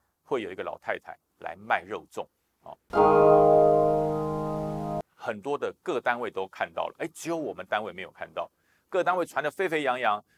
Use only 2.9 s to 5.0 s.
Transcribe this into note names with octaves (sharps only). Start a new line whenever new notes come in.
D#3 G#3 F5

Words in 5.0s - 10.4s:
很多的各单位都看到了，哎，只有我们单位没有看到。各单位传得沸沸扬扬。